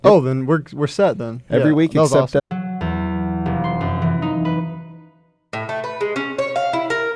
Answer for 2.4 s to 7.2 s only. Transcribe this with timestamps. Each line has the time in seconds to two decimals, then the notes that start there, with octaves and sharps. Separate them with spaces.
2.51 F#3
2.81 E2
3.46 F1
3.64 C6
3.81 F#2
4.02 E3
4.22 D#4
4.45 B4
5.53 A2
5.69 A3
5.84 B4
6.01 G#3
6.16 C#4
6.39 C#5
6.56 F5
6.73 E4
6.90 A#4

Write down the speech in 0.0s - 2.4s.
Oh, then we're we're set then. Every Yeah, week except awesome.